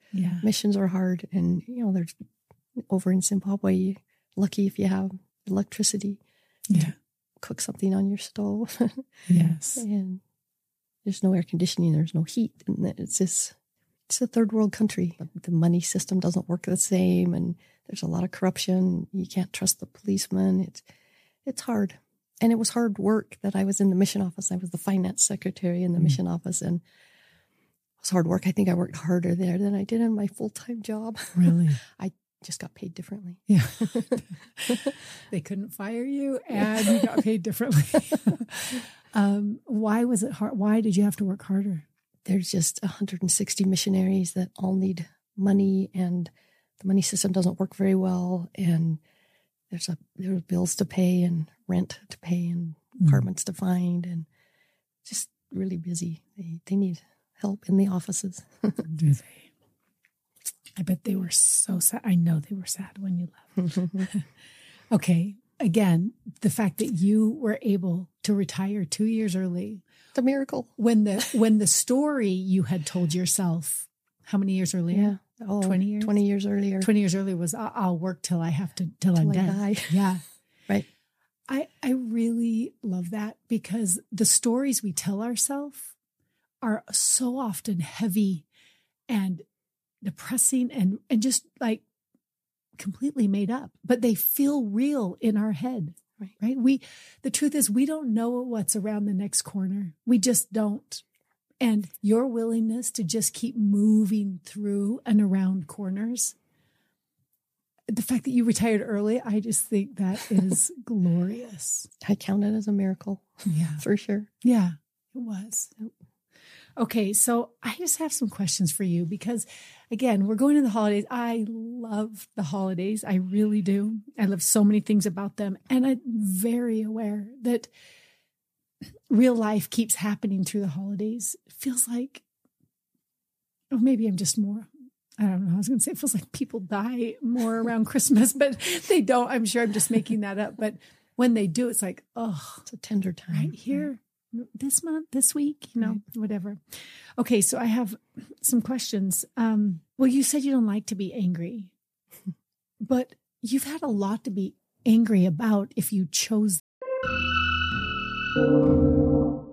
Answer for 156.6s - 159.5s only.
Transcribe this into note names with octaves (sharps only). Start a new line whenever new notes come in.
C5
D#1 E2 E6 F#6
D#1
D#2 D3 A#3 C4
E1 C#2